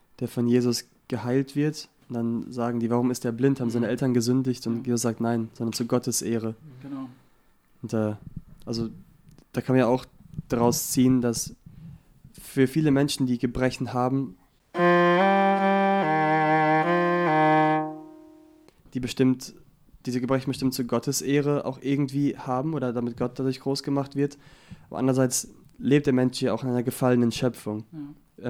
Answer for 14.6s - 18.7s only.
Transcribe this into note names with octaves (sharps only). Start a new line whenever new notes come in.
F3
G3
G3
D#3
F3
D#3